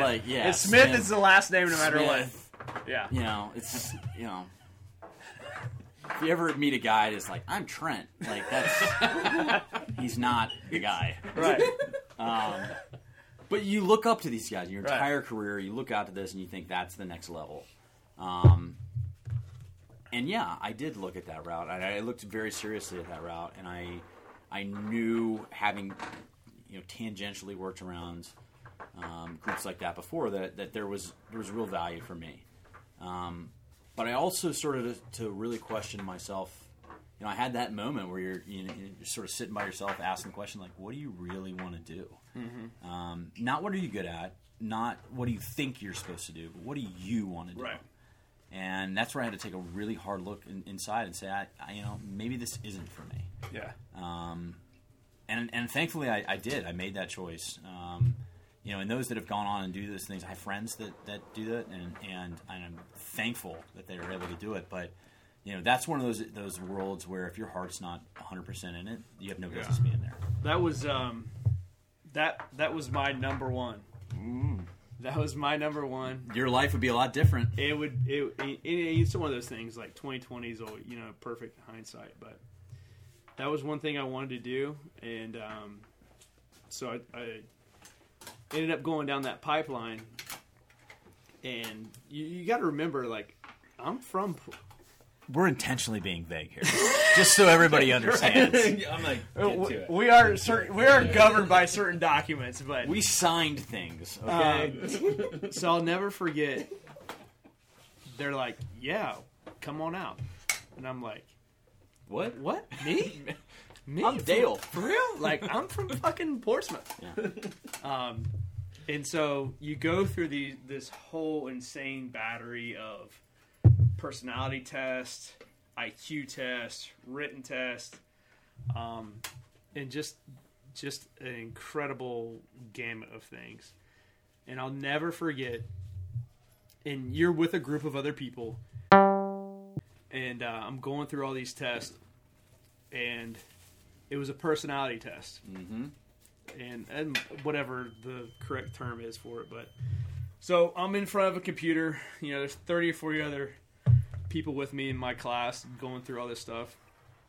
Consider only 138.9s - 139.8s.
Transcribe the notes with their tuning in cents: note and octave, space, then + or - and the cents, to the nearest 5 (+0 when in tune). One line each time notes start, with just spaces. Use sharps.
G3 -5